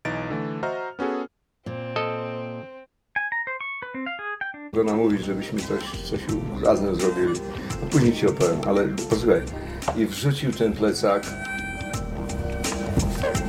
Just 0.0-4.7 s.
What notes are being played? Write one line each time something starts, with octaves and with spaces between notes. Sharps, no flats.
B1 E3 D#4 A6 D7
D3 E3 A3
F#4 C5 D#5 E5 A#5 F6
B3 C#4 F#4 G#4 A4
A#2 C4
A4 D#5
G#5
A#5
C5
C#6
B4
C4
F5
G#4
G5
D4